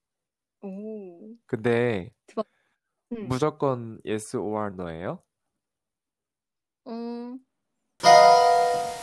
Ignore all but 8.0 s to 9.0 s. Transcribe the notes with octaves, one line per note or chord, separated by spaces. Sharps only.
A#4 B4 D#5 F5 F#5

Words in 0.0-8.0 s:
오. 근데 음. 무조건 yes or no예요? 음.